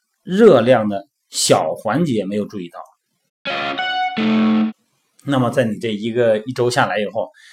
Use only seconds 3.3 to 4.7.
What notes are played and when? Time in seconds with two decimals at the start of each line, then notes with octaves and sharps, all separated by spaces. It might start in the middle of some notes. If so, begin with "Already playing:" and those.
3.47 C#4 F4
3.79 F#5
4.18 A3 D#4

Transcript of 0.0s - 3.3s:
热量的小环节没有注意到，